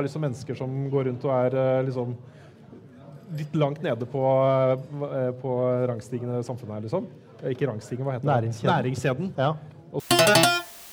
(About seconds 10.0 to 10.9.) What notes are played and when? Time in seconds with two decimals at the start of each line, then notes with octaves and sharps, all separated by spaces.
10.11 F4
10.19 E3
10.27 G#3
10.35 E3
10.43 F4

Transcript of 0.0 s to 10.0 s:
liksom mennesker som går rundt og er eh, liksom litt langt nede på, eh, på rangstigende samfunnet her, liksom. Eh, Ikke rangstigen, hva heter Næringskjeden. det? Næringskjeden. Ja. Og